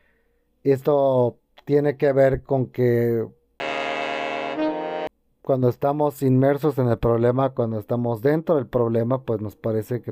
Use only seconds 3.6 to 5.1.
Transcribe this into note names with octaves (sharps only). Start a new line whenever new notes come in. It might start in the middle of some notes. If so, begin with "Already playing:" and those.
Already playing: D#2 C#3
F2 D#3 D#4